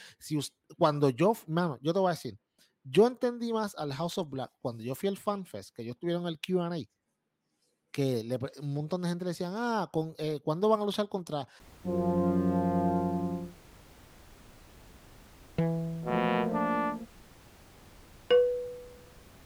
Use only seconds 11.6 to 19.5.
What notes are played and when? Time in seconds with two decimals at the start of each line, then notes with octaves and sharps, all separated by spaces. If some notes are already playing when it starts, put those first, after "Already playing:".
11.86 F#2 F3
15.58 E3
16.06 B2 F3 A3 A#3
16.53 D4
18.31 B4